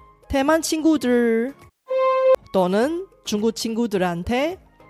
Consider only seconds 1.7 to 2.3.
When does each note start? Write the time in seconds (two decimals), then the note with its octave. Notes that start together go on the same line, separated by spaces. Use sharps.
1.91 C5